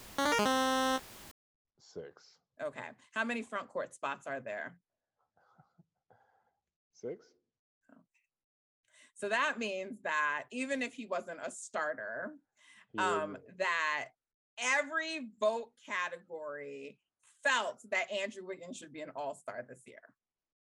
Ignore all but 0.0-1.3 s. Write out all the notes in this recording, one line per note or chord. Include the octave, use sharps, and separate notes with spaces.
C#4
D4
A#4
G#3
C4